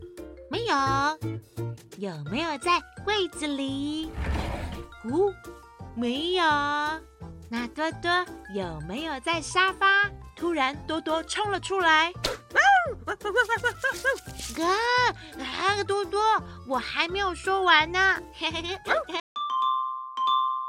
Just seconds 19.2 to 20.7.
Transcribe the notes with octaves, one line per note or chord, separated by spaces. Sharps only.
D6
C6
D6
C6
D6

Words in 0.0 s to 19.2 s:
没有。有没有在柜子里？哦，没有。那多多有没有在沙发？突然，多多冲了出来。哥，啊，多多，我还没有说完呢，